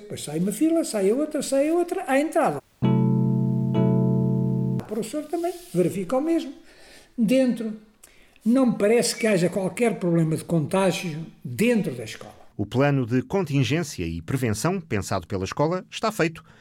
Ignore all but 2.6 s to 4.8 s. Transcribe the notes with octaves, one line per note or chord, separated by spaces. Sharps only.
C3 F#3 A3 E4 A4
C3 F#3 A3 E4 A4